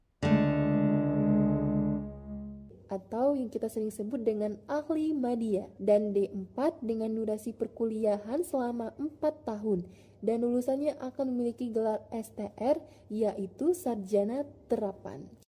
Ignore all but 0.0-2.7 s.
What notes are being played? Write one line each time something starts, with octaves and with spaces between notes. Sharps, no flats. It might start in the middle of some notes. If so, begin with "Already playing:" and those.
C#2 D3 G#3 A3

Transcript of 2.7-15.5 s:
atau yang kita sering sebut dengan ahli media dan D4 dengan durasi perkuliahan selama 4 tahun dan lulusannya akan memiliki gelar STR yaitu sarjana terapan.